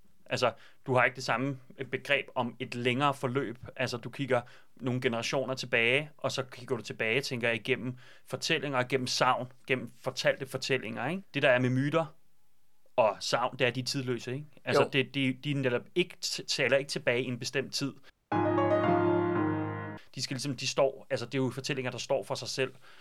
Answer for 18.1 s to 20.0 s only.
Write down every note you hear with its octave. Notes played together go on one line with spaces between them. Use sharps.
G#2 F3 G#5
D#5
C#5
D#5
G#2 F3 F5
G#2 D#3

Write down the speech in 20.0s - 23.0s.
De skal ligesom, de står, altså, det er jo fortællinger, der står for sig selv